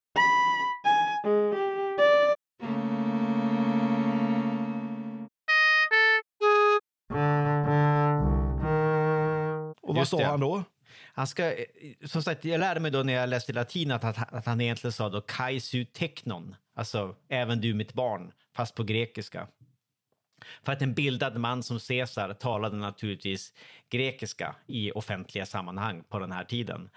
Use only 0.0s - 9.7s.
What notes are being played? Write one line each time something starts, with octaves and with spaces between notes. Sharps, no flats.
B5
G#5
G#3
G4
D5
C#3 A3 A#3
D#5
A4
G#4
D3
D3
C2
D#3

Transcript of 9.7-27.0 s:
Och vad sa han då? Han ska, som sagt, jag lärde mig då när jag läste latin att, att, att han egentligen sa då kaisu teknon, alltså även du mitt barn, fast på grekiska. För att en bildad man som Caesar talade naturligtvis grekiska i offentliga sammanhang på den här tiden.